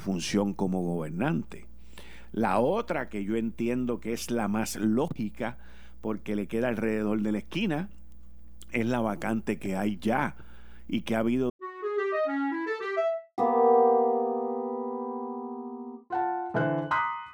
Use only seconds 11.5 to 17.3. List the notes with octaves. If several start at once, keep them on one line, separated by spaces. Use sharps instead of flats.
F#4
G#4
G4
D#5
C#4
E4
A4
G4
E5
A#3 B3 G4
F4 F#5 A5
D3 E3 E4 C5 F#6
A#5 C6 D6 D#6 F#6 B6